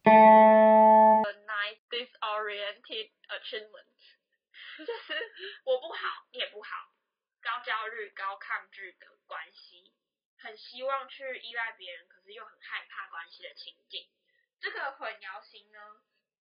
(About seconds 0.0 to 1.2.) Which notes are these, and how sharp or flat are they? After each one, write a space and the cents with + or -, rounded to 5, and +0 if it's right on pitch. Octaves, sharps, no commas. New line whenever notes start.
A3 -15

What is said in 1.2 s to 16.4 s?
disoriented achievement，就是我不好，你也不好，高焦虑、高抗拒的关系。很希望去依赖别人，可是又很害怕关系的情境。这个混淆型呢，